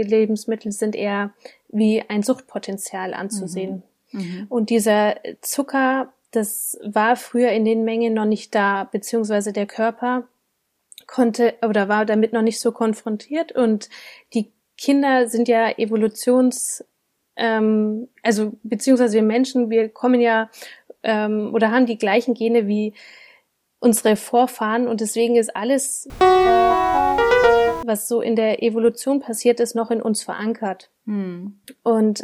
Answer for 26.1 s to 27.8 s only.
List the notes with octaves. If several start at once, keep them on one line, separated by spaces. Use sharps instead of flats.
F#4 G4
A#3
E4
C#4
G4 A#4
B4
A#3 A#4
E4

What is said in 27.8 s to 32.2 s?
was so in der Evolution passiert ist, noch in uns verankert. Hm. Und